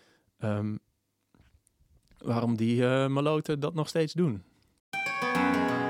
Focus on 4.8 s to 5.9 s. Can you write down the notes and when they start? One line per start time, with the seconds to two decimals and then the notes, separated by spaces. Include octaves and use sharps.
4.93 G5
5.06 C#5
5.22 B3
5.35 F#2
5.54 G#3
5.68 B2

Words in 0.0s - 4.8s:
um, waarom die uh, maloten dat nog steeds doen.